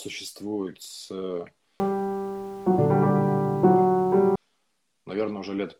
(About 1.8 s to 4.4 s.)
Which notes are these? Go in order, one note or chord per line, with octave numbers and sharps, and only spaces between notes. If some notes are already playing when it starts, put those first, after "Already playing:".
Already playing: G3 G4
F#3 F#4
D3 D4
G3 G4
G3 G4
F#3 F#4
G3 G4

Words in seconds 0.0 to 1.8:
существует с,